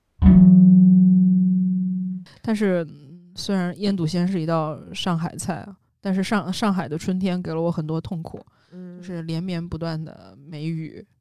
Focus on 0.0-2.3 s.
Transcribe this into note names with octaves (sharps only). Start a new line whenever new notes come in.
E3 F#3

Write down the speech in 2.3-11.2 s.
但是嗯虽然腌笃鲜是一道上海菜啊，但是上上海的春天给了我很多痛苦，嗯，就是连绵不断的梅雨，